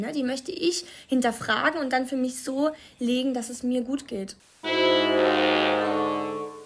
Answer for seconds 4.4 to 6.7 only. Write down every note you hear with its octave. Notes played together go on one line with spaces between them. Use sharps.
G#2 E4 F#4 C5
D#2
D3 A4 C#6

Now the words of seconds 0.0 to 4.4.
Ne? Die möchte ich hinterfragen und dann für mich so legen, dass es mir gut geht.